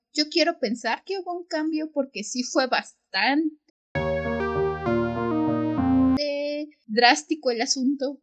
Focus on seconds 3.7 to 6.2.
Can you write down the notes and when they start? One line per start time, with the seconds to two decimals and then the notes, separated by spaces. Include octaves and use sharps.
3.95 D#2 C#5
4.25 A#3
4.40 G4
4.55 D#2
4.86 A#2 F4
5.16 A#3
5.31 D#4
5.47 A#2
5.77 F2 C4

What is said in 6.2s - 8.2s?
drástico el asunto.